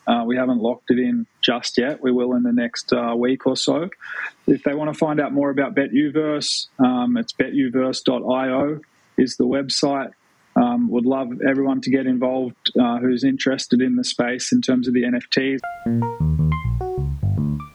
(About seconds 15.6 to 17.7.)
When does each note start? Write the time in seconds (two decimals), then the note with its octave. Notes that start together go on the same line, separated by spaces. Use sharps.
15.64 F5
15.86 A#2
16.02 A#4
16.20 D#2
16.39 D#2
16.52 C6
16.64 A#1
16.81 F#4
16.98 C#2
17.23 G1
17.38 D2
17.60 D6